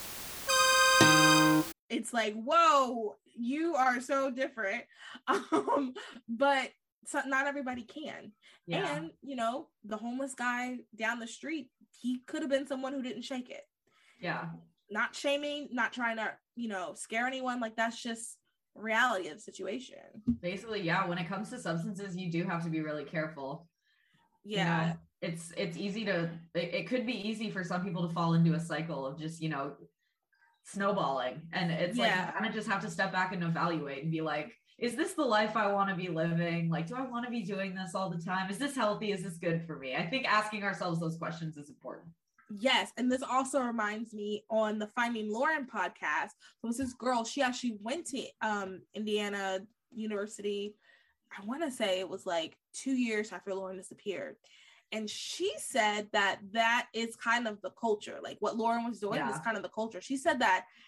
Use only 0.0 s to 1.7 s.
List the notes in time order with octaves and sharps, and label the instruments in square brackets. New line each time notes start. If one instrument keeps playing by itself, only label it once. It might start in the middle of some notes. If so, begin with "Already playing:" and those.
[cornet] C5 [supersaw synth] D#6 G6
[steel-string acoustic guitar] D#3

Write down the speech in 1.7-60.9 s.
it's like whoa you are so different um but so not everybody can. Yeah. And, you know, the homeless guy down the street, he could have been someone who didn't shake it. yeah. Not shaming, not trying to, you know, scare anyone. Like that's just reality of the situation. Basically, yeah, when it comes to substances, you do have to be really careful. you Yeah. know? it's it's easy to it, it could be easy for some people to fall into a cycle of just you know snowballing and it's like Yeah. kind of just have to step back and evaluate and be like is this the life i want to be living like do i want to be doing this all the time is this healthy is this good for me i think asking ourselves those questions is important Yes, and this also reminds me on the Finding Lauren podcast. There was this girl, she actually went to um Indiana University. I want to say it was like two years after Lauren disappeared. And she said that that is kind of the culture. Like what Lauren was doing Yeah. is kind of the culture. She said that